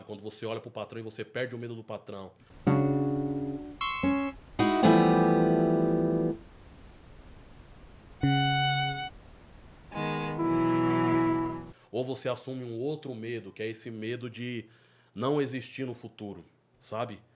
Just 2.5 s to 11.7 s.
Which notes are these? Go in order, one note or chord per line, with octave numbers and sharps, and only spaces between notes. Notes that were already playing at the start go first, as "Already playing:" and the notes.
C#3 D4 F#4
C6 C#6 E6
C#4
G#3 D#4 E4 F#4
E3 F3 G3 A3 B3 G4
C#3 F#5
D#3 G#3 B3
B2 E3 F#3 E4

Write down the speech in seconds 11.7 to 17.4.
Ou você assume um outro medo, que é esse medo de não existir no futuro. Sabe?